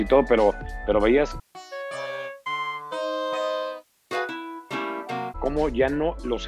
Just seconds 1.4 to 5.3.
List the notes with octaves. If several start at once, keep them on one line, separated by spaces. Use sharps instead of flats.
F#4
C#5
C3 D5
D3 C6
D#4 C5
B3 D#5
F#4 G#4 B4 F5 G#5
E4
G3 A3 A#3 C#4 E4
C3 F#3 A#3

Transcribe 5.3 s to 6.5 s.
cómo ya no, los